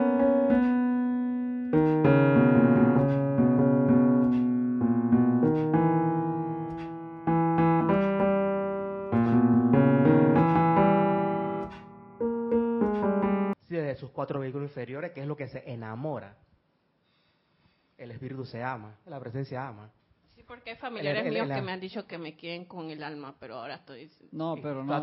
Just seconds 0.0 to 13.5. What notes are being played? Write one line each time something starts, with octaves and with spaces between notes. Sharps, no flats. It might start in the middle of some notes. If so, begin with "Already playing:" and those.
Already playing: A#3 B3 C#4
C#4
B3
D#3
C#3
B2
A#2
B2
C#3
B2
C#3
B2
A#2
B2
D#3
E3
E3
E3
E3
G3
G3
A#2
A#2
B2
B2
C#3
D#3
E3
E3
G3
A#3
A#3
G#3
G3
G3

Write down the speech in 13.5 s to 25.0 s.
Sí, desde sus cuatro vehículos inferiores, que es lo que se enamora. El espíritu se ama, la presencia ama. Sí, porque hay familiares míos que me han dicho que me quieren con el alma, pero ahora estoy... No, pero no...